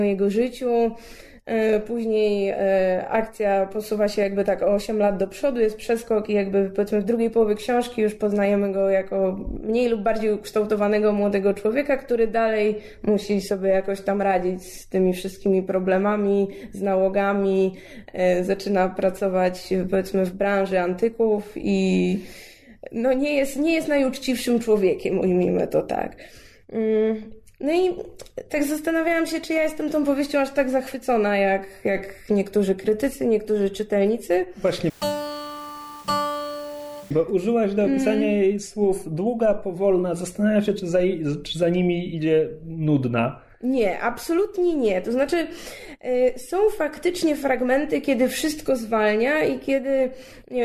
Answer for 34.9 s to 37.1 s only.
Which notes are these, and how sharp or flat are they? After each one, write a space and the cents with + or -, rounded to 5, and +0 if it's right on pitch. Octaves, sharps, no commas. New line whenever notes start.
D4 +5
D4 -5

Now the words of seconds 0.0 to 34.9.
jego życiu. E, Później e, akcja posuwa się jakby tak o 8 lat do przodu, jest przeskok i jakby powiedzmy w drugiej połowie książki już poznajemy go jako mniej lub bardziej ukształtowanego młodego człowieka, który dalej musi sobie jakoś tam radzić z tymi wszystkimi problemami, z nałogami, e, zaczyna pracować powiedzmy w branży antyków i no nie jest, nie jest najuczciwszym człowiekiem, ujmijmy to tak. Mm, No i tak zastanawiałam się, czy ja jestem tą powieścią aż tak zachwycona, jak, jak niektórzy krytycy, niektórzy czytelnicy. Właśnie,